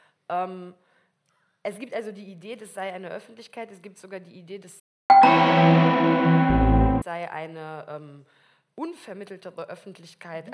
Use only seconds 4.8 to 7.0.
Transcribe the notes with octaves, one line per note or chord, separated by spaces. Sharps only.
G5
E3 B3 C4 C#5 A#5
A1